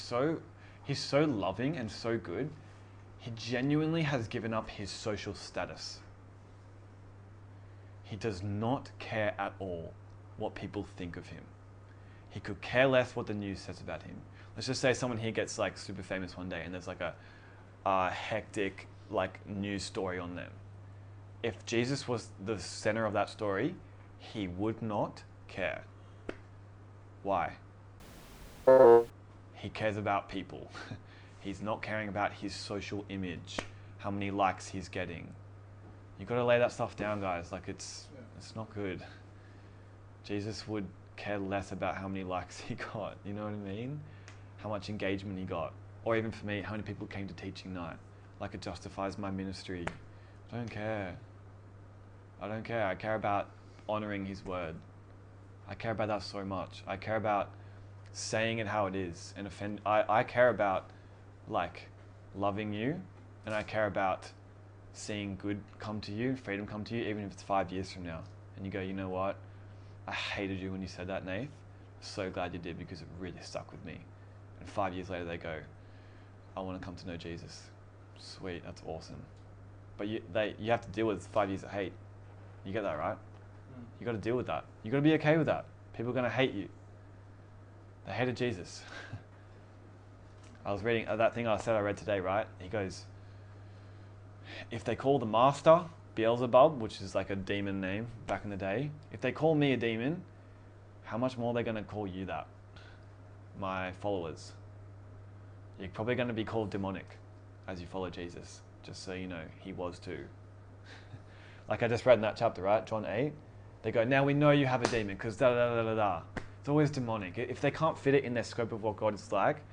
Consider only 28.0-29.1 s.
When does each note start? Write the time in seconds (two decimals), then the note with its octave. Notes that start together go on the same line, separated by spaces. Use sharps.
28.67 C3
28.79 C3
28.84 A#2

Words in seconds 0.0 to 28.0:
so he's so loving and so good. He genuinely has given up his social status. He does not care at all what people think of him. He could care less what the news says about him. Let's just say someone here gets like super famous one day and there's like a, a hectic like news story on them. If Jesus was the center of that story, he would not care. Why?